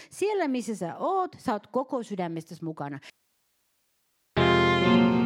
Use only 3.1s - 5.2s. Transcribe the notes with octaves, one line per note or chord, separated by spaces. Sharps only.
F2 C3 G#3 F4
A#2 F3 F#3 A#3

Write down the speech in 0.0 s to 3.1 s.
Siellä, missä sä oot, sä oot koko sydämestäsi mukana.